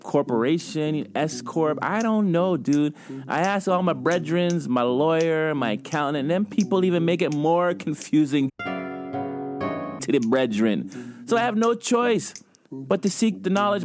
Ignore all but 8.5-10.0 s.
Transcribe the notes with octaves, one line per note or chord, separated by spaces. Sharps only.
F5
C#3 F#3 B3 D5 E5
C#3 F#3 B3
G2 E3 A3 C4 C#5 D#5